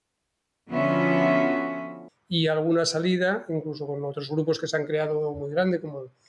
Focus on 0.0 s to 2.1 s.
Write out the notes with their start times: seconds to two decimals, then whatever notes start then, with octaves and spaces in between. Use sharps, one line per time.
0.71 D3 F3 B3 C#4 F#4 E5